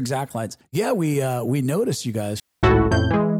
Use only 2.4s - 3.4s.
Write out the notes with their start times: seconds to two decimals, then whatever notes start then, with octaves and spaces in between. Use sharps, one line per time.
2.63 G#1 C#2 A2 E4 F#4 A4
2.91 A1 F2 A2 G6
3.11 E3 G#3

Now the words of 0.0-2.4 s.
exact lines. Yeah, we uh, we noticed you guys